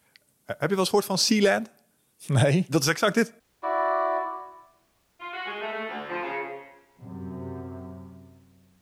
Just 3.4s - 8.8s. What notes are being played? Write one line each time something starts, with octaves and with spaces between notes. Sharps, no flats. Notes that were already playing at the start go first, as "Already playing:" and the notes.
E4 F#4 D5
F4
F#4
G#3
A3
A3
D2
F3
C#3
F#2 C3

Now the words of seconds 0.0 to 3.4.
Heb je wel eens gehoord van Sealand? Nee. Dat is exact dit.